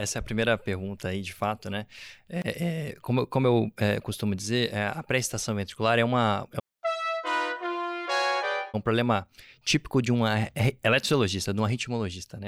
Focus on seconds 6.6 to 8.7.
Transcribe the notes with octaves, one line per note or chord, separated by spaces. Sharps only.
E5
D#4 F4 B4
F4
F#4 B4 C#5 F5 G#5
G#4 B4 D5 G5